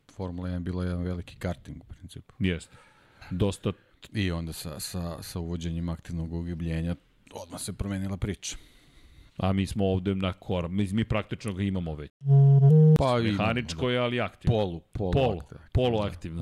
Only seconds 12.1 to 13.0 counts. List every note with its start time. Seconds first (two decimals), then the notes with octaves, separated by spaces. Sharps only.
12.23 C#3
12.60 C#3
12.70 D#3